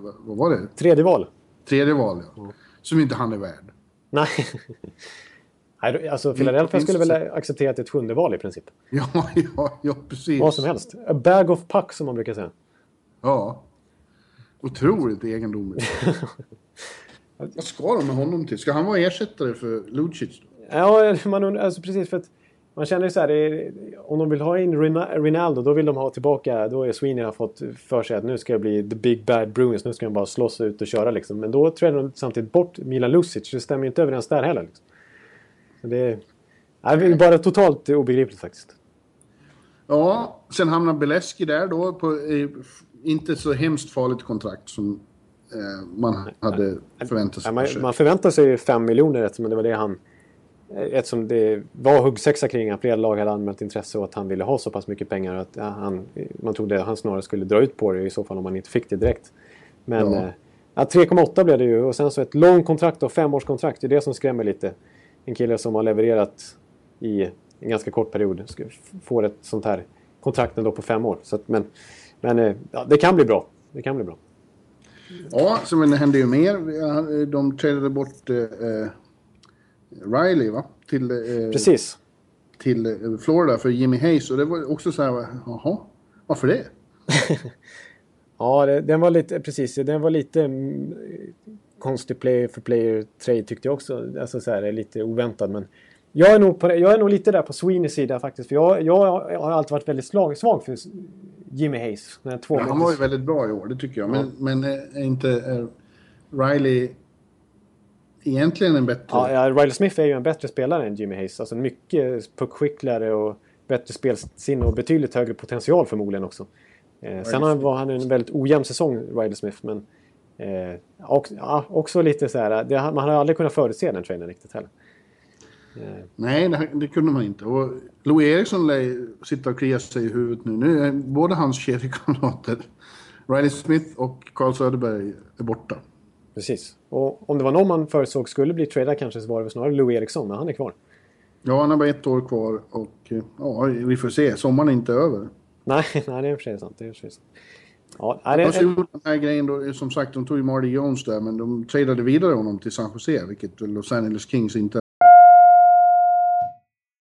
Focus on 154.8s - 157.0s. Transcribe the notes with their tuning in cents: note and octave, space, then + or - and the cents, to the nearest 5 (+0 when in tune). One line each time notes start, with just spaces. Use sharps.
F5 +25